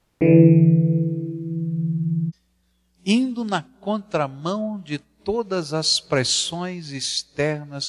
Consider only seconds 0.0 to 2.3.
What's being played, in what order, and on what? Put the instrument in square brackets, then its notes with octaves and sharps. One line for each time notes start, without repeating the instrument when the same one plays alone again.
[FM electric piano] D3 E3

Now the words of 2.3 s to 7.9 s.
indo na contramão de todas as pressões externas